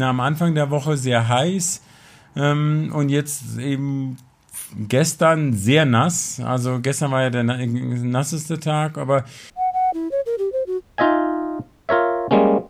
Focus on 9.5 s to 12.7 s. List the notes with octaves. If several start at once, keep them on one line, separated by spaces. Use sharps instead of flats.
F#5
F#5
E4
C#5
A#4
G4
C5
F#4
D#4 F4 D#5 E5 G#5
F4 A#4 C#5 E5
G3 G#3 A#3 C#4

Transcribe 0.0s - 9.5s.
Ne? Am Anfang der Woche sehr heiß, ähm, und jetzt eben gestern sehr nass. Also gestern war ja der nasseste Tag, aber